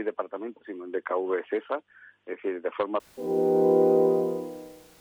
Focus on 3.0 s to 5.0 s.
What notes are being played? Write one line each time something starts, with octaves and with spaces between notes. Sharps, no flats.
F3 B3 D#4 G4 A#4 B4